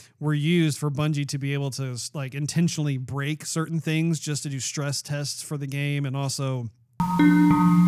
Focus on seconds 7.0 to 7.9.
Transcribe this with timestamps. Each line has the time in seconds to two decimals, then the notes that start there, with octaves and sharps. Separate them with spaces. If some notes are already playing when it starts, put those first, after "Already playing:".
Already playing: F3 A#5
7.19 D4
7.51 F3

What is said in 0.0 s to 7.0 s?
were used for Bungie to be able to like intentionally break certain things just to do stress tests for the game and also